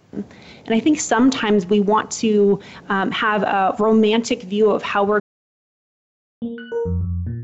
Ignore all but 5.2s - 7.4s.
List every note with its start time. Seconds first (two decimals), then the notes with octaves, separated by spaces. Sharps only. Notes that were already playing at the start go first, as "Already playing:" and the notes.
6.42 A#3
6.58 F#6
6.72 A#4
6.85 F2
7.01 F2
7.27 A#2